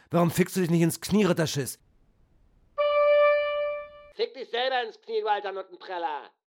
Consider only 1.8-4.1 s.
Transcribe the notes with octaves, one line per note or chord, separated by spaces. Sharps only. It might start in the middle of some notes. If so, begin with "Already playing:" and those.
D5